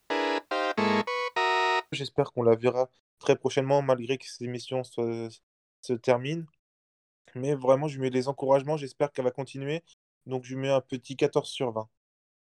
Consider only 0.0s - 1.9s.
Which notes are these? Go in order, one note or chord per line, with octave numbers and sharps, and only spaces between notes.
D4 E4 G#4 A#4 B4
D#4 G4 C5 F5
G#2 G#3 A#3 E4 A4 C#6
B4 C#6
F#4 A#4 E5 A#5 D#6